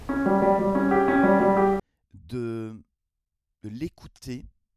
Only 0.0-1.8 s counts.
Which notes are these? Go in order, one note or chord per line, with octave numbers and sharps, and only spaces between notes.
C#4
G3
G3
G3
C#4
G4
C#4
G3
G3
G4